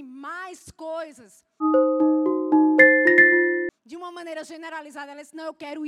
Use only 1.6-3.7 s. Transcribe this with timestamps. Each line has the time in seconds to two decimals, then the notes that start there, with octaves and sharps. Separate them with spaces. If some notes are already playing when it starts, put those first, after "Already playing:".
Already playing: D#4 D#6
1.74 C5
2.00 D#4
2.26 F#4
2.52 D#4
2.78 C5 A6 C7
3.05 F4 A#6
3.18 A6 C7
3.32 F4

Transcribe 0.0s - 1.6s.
mais coisas.